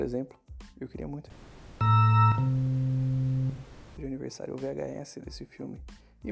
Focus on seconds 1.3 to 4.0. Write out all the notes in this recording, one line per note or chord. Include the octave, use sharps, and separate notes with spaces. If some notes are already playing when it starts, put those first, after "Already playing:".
A2 A#5 E6
C3